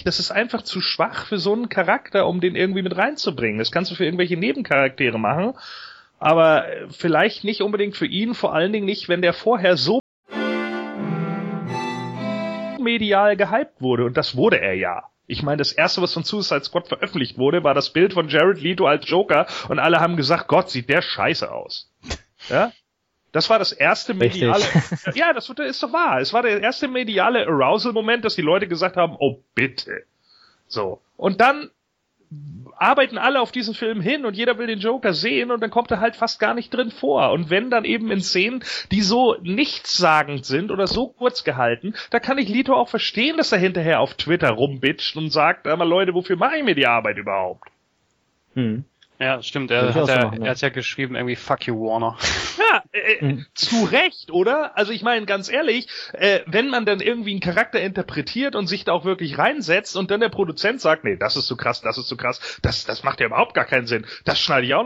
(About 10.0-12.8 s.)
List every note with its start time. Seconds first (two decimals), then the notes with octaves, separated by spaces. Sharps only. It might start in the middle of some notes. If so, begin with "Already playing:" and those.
10.31 A3 D4 F4 G4 C5 F5
10.94 C#3 E3 F3 G3 G#3
11.65 B2 F3 G4 A5 B6
12.12 G#3 C4 E4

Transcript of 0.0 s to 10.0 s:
Das ist einfach zu schwach für so einen Charakter, um den irgendwie mit reinzubringen. Das kannst du für irgendwelche Nebencharaktere machen. Aber äh, vielleicht nicht unbedingt für ihn, vor allen Dingen nicht, wenn der vorher so